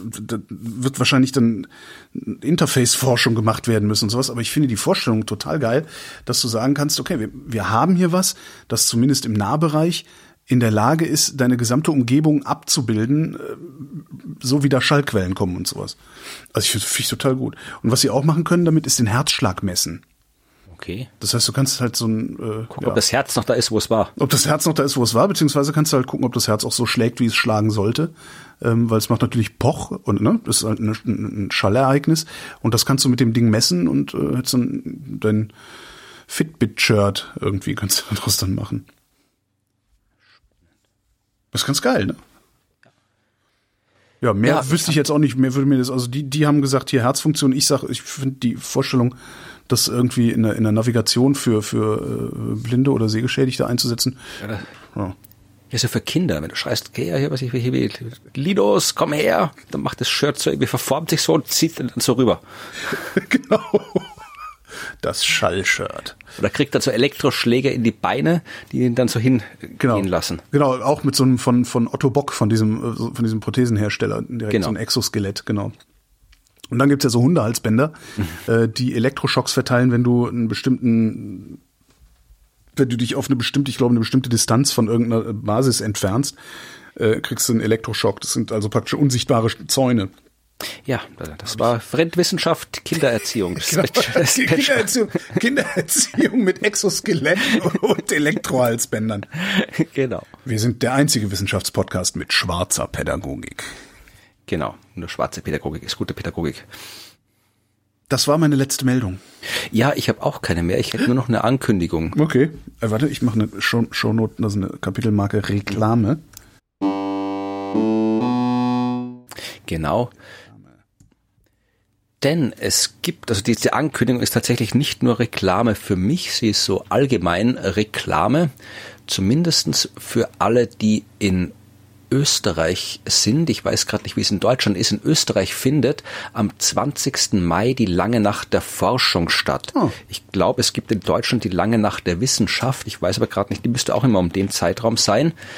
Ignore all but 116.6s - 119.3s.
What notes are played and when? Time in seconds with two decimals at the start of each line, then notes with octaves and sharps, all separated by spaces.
116.82 G2
117.74 A2
118.20 B2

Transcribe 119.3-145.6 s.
Genau. Denn es gibt, also diese Ankündigung ist tatsächlich nicht nur Reklame für mich, sie ist so allgemein Reklame, zumindestens für alle, die in Österreich sind. Ich weiß gerade nicht, wie es in Deutschland ist. In Österreich findet am 20. Mai die lange Nacht der Forschung statt. Oh. Ich glaube, es gibt in Deutschland die lange Nacht der Wissenschaft. Ich weiß aber gerade nicht, die müsste auch immer um den Zeitraum sein.